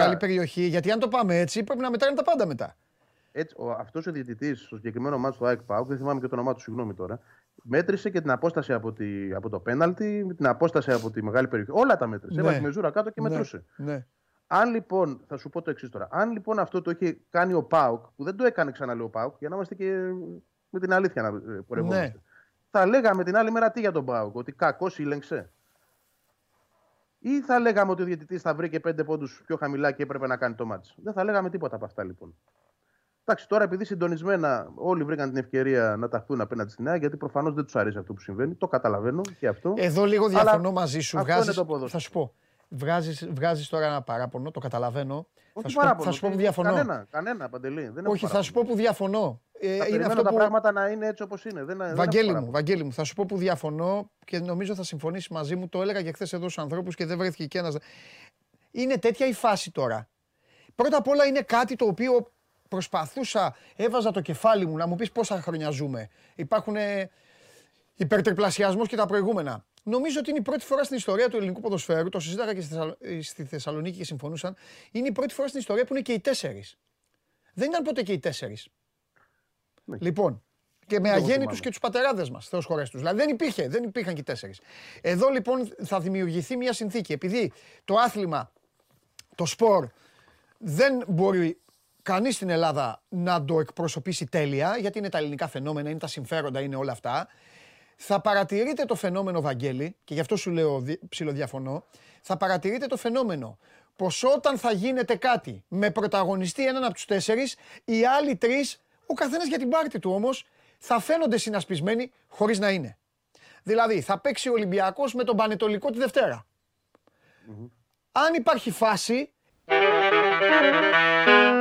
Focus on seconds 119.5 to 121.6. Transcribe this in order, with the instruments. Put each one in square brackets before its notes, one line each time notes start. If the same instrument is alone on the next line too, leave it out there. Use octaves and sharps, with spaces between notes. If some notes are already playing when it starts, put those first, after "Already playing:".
[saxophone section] E3 [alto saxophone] G4
[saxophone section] G3 [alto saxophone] G#4
[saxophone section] E3
[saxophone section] G3 [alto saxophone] G4
[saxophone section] E3 [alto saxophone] G#4
[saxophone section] G3 [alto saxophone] G4
[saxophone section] E3
G3
[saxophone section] E3 [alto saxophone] D#4
[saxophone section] G3 [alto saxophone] C#4
[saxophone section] E3 [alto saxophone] D#4
[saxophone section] G3
E3
[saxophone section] G#3 [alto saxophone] B3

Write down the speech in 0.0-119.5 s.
μεγάλη περιοχή. Γιατί αν το πάμε έτσι, πρέπει να μετράνε τα πάντα μετά. Έτσι, ο, αυτός ο διαιτητής στο συγκεκριμένο μάτι του ΑΕΚ ΠΑΟΚ, δεν θυμάμαι και το όνομά του, συγγνώμη τώρα, μέτρησε και την απόσταση από, τη, από το πέναλτι, την απόσταση από τη μεγάλη περιοχή. Όλα τα μέτρησε. Ναι. Έβαζε τη μεζούρα κάτω και Ναι, μετρούσε. Ναι. Αν λοιπόν, θα σου πω το εξής τώρα, αν λοιπόν αυτό το είχε κάνει ο ΠΑΟΚ, που δεν το έκανε ξαναλέω ο ΠΑΟΚ, για να είμαστε και με την αλήθεια να ε, πορευόμαστε. Ναι. Θα λέγαμε την άλλη μέρα τι για τον ΠΑΟΚ, ότι κακός ήλεγξε; Ή θα λέγαμε ότι ο διαιτητής θα βρήκε πέντε πόντους πιο χαμηλά και έπρεπε να κάνει το μάτσο. Δεν θα λέγαμε τίποτα από αυτά λοιπόν. Εντάξει, τώρα επειδή συντονισμένα όλοι βρήκαν την ευκαιρία να ταχθούν απέναντι στην ΑΕΚ, γιατί προφανώς δεν τους αρέσει αυτό που συμβαίνει. Το καταλαβαίνω και αυτό. Εδώ λίγο Αλλά διαφωνώ μαζί σου. αυτό Βγάζεις, είναι το ποδόσφαιρο. θα σου πω. Βγάζεις, βγάζεις τώρα ένα παράπονο, το καταλαβαίνω. Όχι θα, σου πω, παράπονο, θα σου πω που δεν- διαφωνώ. Κανένα, κανένα, παντελή. Δεν έχω Όχι, θα παράπονο. σου πω που διαφωνώ. Ε, Θα είναι περιμένω αυτό τα που... πράγματα να είναι έτσι όπως είναι. Δεν, δεν έχω Βαγγέλη μου, παράπονο. Βαγγέλη μου, θα σου πω που διαφωνώ και νομίζω θα συμφωνήσεις μαζί μου. Το έλεγα και χθες εδώ στους ανθρώπους και δεν βρέθηκε και ένας. Είναι τέτοια η φάση τώρα. Πρώτα απ' όλα είναι κάτι το οποίο προσπαθούσα, έβαζα το κεφάλι μου να μου πεις πόσα χρόνια ζούμε. Υπάρχουν υπερτριπλασιασμός και τα προηγούμενα. Νομίζω ότι είναι η πρώτη φορά στην ιστορία του ελληνικού ποδοσφαίρου, το συζήταγα και στη Θεσσαλο- ε, στη Θεσσαλονίκη και συμφωνούσαν, είναι η πρώτη φορά στην ιστορία που είναι και οι τέσσερις. Δεν ήταν ποτέ και οι τέσσερις. Ναι. Λοιπόν, και με το αγέννητους θυμάμαι. και τους πατεράδες μας, Θεός χωρέ του. Δηλαδή δεν υπήρχε, δεν υπήρχαν και οι τέσσερις. Εδώ λοιπόν θα δημιουργηθεί μια συνθήκη. Επειδή το άθλημα, το σπορ, δεν μπορεί κανείς στην Ελλάδα να το εκπροσωπήσει τέλεια, γιατί είναι τα ελληνικά φαινόμενα, είναι τα συμφέροντα, είναι όλα αυτά. Θα παρατηρείτε το φαινόμενο, Βαγγέλη, και γι' αυτό σου λέω δι- ψιλοδιαφωνώ, θα παρατηρείτε το φαινόμενο πως όταν θα γίνεται κάτι με πρωταγωνιστή έναν από τους τέσσερις, οι άλλοι τρεις, ο καθένας για την πάρτη του όμως, θα φαίνονται συνασπισμένοι χωρίς να είναι. Δηλαδή, θα παίξει ο Ολυμπιακός με τον Πανετολικό τη Δευτέρα. Αν υπάρχει φάση,